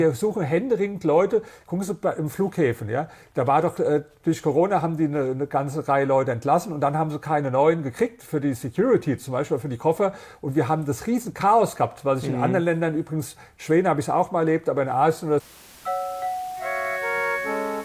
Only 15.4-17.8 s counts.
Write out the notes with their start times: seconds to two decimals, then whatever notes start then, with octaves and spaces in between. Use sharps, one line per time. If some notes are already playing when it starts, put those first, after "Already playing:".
15.85 C#5 F#5 E6
16.22 F#5
16.61 F#4 C#5 E5 F5
17.03 A#4 A#5
17.45 G#3 C#4 A4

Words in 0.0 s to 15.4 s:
wir suchen händeringend Leute, gucken Sie im Flughäfen, ja. Da war doch, äh, durch Corona haben die eine, eine ganze Reihe Leute entlassen und dann haben sie keine neuen gekriegt für die Security, zum Beispiel für die Koffer. Und wir haben das riesen Chaos gehabt, was ich mhm. in anderen Ländern übrigens, Schweden habe ich es auch mal erlebt, aber in Asien oder